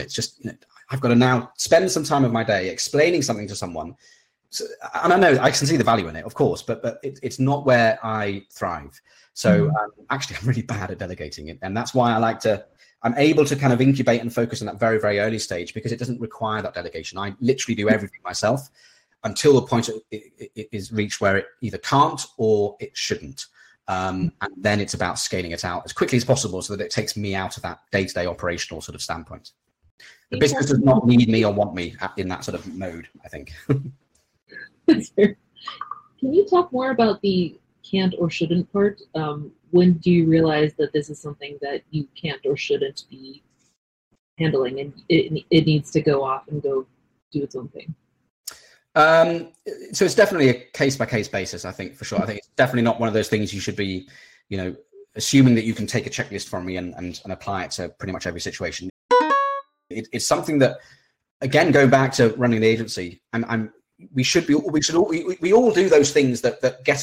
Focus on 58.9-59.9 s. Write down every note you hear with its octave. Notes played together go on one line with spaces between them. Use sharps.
B4
D#4
C#5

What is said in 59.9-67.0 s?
It, it's something that, again, going back to running the agency, I'm, I'm we should be we should all we, we all do those things that that get